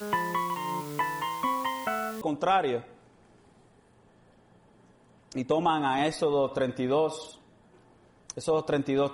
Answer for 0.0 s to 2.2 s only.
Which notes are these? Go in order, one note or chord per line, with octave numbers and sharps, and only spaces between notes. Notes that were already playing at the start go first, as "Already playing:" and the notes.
Already playing: G#3
F3 A5 B5
B5 C#6
B5
D3 A#5 C6
E3 A5 B5
A#5 C6
C4 B5 C#6
A#5 C6
A3 E5 F#5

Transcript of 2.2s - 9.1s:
contrario. Y toman a Éxodo 32, Éxodo 32,